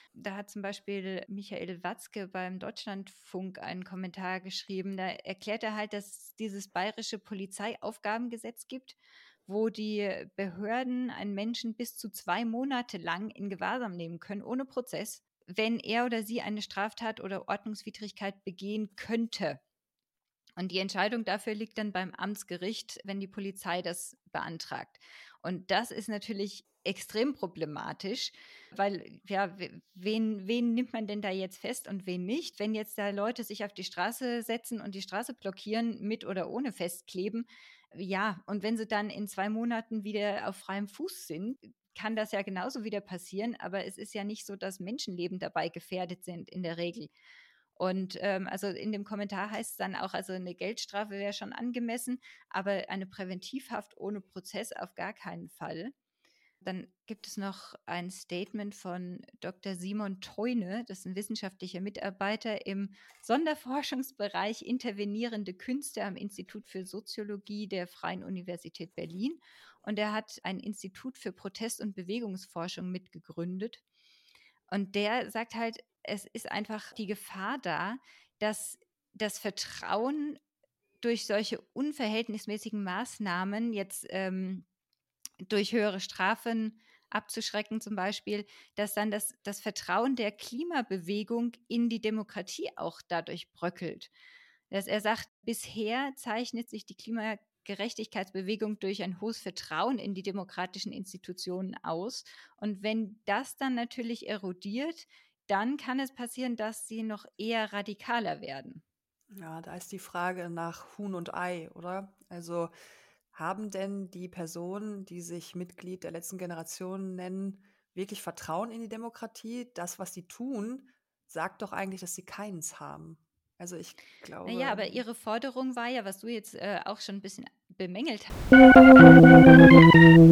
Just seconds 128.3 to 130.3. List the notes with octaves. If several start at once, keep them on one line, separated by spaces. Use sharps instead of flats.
C4 F#5
C4 F5
F5
E3 F#5
C4 F#5
E3 G5
G#5
E3 C6
B5
E3 A#5